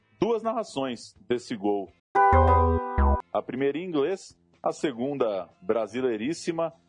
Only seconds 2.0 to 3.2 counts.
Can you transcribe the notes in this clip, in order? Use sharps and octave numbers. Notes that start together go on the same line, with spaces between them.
G4 B4
E2 C5
B3
C#2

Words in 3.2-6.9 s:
A primeira em inglês, a segunda brasileiríssima